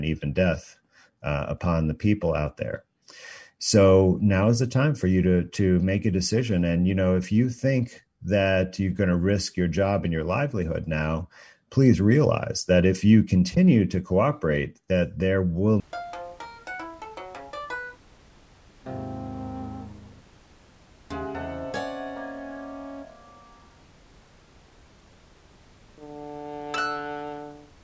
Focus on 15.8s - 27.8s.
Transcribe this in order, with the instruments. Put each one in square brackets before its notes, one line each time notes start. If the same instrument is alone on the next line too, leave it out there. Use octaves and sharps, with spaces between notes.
[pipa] F5
F3
A#4
F#5
E4
A4
F#3
C#3
D5
B4
[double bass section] D#2 G#2 [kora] C3 F3 [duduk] C4
[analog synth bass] D#2 [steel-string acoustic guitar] C#3 [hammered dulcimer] G#3 [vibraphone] G4 E5 F#5
[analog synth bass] E2 [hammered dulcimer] C3 A4 F#5 [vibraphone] D#5 E5
[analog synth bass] C#4 [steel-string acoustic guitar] C#5 D5 F#5 [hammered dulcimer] G#5
[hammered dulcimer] A#3
[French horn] D3
[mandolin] E6 F#6